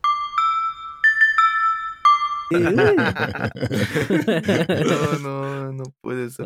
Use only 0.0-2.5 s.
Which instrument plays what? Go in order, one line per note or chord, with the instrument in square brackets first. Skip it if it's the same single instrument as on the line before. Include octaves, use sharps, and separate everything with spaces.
[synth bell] D6
E6
A6
A6
E6
D6